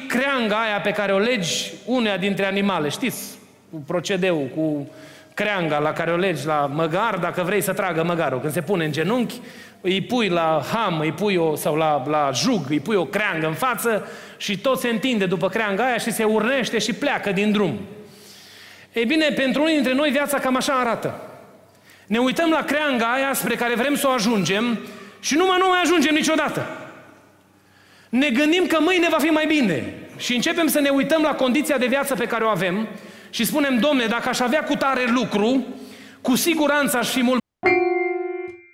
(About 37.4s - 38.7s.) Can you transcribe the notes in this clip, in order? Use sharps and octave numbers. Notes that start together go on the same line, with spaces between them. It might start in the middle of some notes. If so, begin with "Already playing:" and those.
F4 F#4 C7 D7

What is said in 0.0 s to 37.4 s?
creanga aia pe care o legi uneia dintre animale, știți, cu procedeul, cu creanga la care o legi la măgar, dacă vrei să tragă măgarul. Când se pune în genunchi, îi pui la ham, îi pui o, sau la, la jug, îi pui o creangă în față și tot se întinde după creanga aia și se urnește și pleacă din drum. Ei bine, pentru unii dintre noi viața cam așa arată. Ne uităm la creanga aia spre care vrem să o ajungem și numai nu mai ajungem niciodată ne gândim că mâine va fi mai bine. Și începem să ne uităm la condiția de viață pe care o avem și spunem, domne, dacă aș avea cu tare lucru, cu siguranță aș fi mult